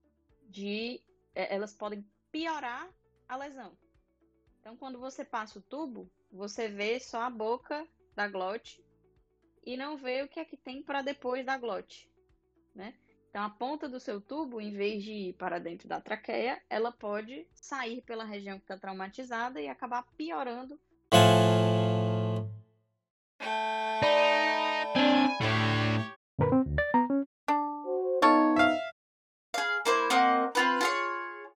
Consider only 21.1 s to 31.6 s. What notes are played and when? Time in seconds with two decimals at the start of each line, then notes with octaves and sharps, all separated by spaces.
21.12 A2 F3 F5 F#5 G#5 A5
23.40 A3 G5
24.03 D#4 D5 B5
24.96 C4 D4 G#5
25.41 A2 A3 D4 G4 C#5
26.39 F#2 A#2 D3 A#4 B4 B5
26.52 C4
26.66 D2
26.78 D5 A6
26.94 B3 A#5
27.10 C#4
27.48 D4
27.85 F#4 C5
28.22 B3 D#4 F4 A4 C#5
28.56 E5 F5
29.54 G#4 F5
29.85 A#3 E4 C5
30.10 A#3 C4 F#4 D#5
30.55 C4 F4 B4
30.81 F4 G#4 C#5